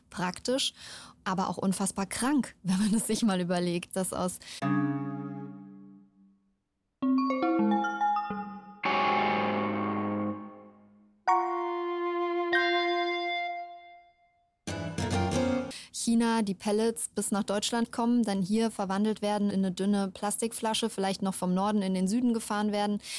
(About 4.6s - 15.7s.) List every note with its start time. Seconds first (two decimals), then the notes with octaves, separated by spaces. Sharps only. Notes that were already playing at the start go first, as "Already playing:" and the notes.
4.62 C#3 G3 D4
7.02 C4
7.18 C#6
7.30 C5
7.42 E4
7.59 G#3
7.71 G#5
7.84 F6
8.01 G#5
8.16 D#6
8.30 G3
8.85 G#2 F#4 G4 C#5 G#5
11.28 F4 F#5 A#5 C#6
12.53 F5 G6 A#6
14.67 G#2 E3 D4 E4
14.98 A#2 A3 A#3
15.11 F#2 A3 F4 G4 A#4 G5
15.31 A#3 B3 C#4 C5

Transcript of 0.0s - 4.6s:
praktisch aber auch unfassbar krank, wenn man es sich mal überlegt, dass aus